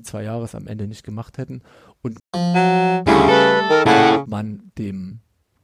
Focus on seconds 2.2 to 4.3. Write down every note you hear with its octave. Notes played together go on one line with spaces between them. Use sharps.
F3
F#3
D2 C#3 G3 A3 E4
A4 B4
D#3 A#4
A#2 C#3 E4 A4 F#5 G#5